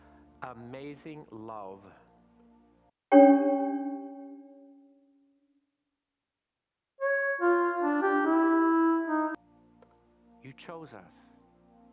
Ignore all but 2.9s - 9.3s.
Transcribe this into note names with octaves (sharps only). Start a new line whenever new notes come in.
C#4 D4 G4 C#5 G5
C#5
F4
D4
G4
E4
D#4